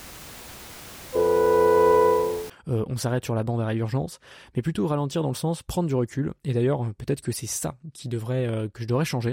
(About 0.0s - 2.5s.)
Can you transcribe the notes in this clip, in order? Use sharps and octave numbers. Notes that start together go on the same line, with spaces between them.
F2 B4